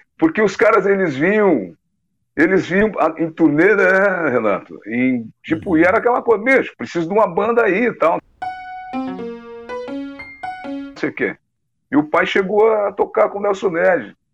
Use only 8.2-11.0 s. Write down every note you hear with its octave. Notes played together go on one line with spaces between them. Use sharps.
F#5
C4
F#3
A#3
B4
C#4
C7
F#5
C#4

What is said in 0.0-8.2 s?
porque os caras eles vinham eles vinham em turnê, né, Renato? Em, tipo, e era aquela coisa, bicho, preciso de uma banda aí e tal, não